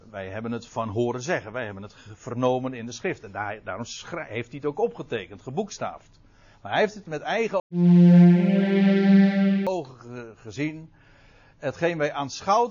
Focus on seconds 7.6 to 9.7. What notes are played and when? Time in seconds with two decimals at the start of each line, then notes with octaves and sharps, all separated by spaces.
7.70 F3
8.31 G3